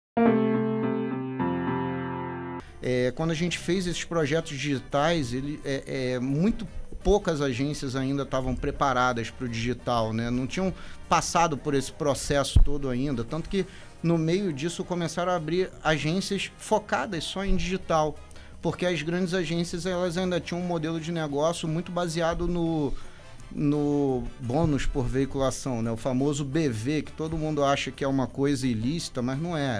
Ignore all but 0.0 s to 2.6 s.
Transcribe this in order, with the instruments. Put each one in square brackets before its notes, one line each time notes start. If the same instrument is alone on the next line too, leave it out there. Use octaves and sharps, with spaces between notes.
[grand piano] A#3
[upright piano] C3 [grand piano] A3
[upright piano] C3
C3
C3
F2
C3